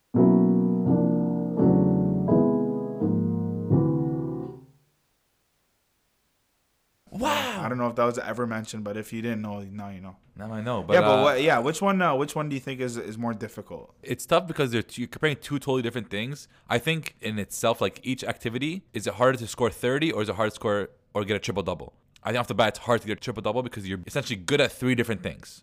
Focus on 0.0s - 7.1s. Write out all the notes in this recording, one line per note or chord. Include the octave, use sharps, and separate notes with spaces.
B2 F#3 A#3 C#4 E4
C2 C3 F3 A#3 D4
E2 C#3 F#3 A3 D4
C3 D#3 G#3 B3 E4
G#2 F3 A#3
D2 C3 E3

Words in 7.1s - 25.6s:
Wow. I don't know if that was ever mentioned, but if you didn't know, now you know. Now I know. But, yeah, but uh, what, yeah, which one? Uh, which one do you think is is more difficult? it's tough because they're you're comparing two totally different things. I think in itself, like each activity, is it harder to score 30 or is it hard to score or get a triple double? I think off the bat, it's hard to get a triple double because you're essentially good at three different things.